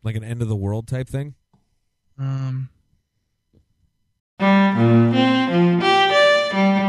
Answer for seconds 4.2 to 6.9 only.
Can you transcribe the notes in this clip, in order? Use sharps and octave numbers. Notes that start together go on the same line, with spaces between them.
G3
A#2
C4
F3
G4
D5
G3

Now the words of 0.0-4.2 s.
like an end of the world type thing? Um,